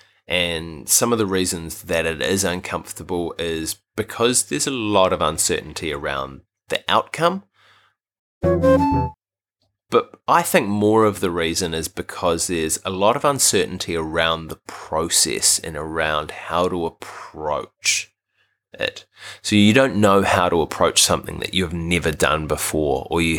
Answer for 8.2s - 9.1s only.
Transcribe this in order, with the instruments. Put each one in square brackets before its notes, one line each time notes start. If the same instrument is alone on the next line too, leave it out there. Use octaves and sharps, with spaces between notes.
[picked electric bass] F2 E3 F#3 [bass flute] F4 [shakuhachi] C#5
[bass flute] C#4 [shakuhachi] C5
[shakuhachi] A5
[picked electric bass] E2 C3 E3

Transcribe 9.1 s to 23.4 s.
But I think more of the reason is because there's a lot of uncertainty around the process and around how to approach it. So you don't know how to approach something that you've never done before or you